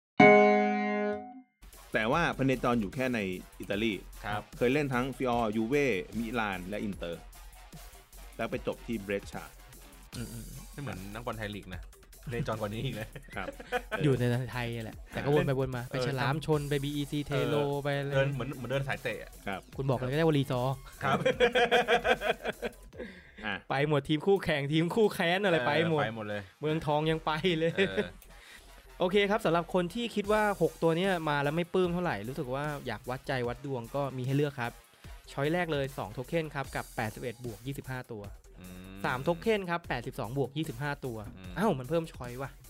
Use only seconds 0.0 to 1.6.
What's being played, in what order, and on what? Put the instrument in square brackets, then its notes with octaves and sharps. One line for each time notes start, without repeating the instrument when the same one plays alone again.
[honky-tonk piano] G#3 [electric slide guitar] C4 F#5